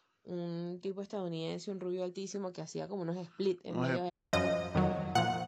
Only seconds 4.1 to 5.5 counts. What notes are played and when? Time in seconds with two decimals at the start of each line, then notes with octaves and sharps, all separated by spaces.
4.33 F#2 F3 D#5
4.75 F2 D#3 F#3
5.15 A#2 F3 F#5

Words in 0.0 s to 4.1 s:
un tipo estadounidense, un rubio altísimo que hacía como unos split en Unos medio de